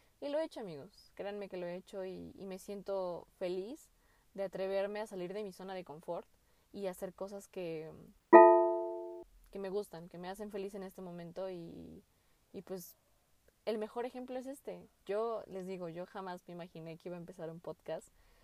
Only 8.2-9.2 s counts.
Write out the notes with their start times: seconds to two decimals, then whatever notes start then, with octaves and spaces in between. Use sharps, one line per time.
8.33 F4 A4 E5 A5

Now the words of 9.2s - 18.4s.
que me gustan, que me hacen feliz en este momento y, y pues el mejor ejemplo es este. Yo les digo, yo jamás me imaginé que iba a empezar un podcast